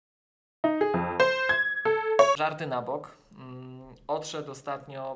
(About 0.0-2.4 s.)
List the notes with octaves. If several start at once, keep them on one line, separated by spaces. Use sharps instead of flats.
D#4
G#4
F2
C5
G#6
A4
C#5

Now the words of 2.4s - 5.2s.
żarty na bok. Mm, odszedł ostatnio